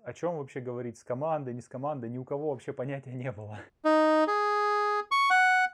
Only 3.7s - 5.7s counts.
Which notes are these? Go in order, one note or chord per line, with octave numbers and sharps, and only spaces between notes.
D#4
G#4
C#6
F#5